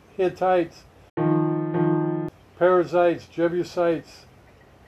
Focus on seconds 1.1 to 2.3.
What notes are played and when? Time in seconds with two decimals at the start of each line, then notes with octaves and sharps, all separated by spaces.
1.17 D#3 F3
1.74 D#3 F3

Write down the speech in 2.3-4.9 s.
Perizzites, Jebusites,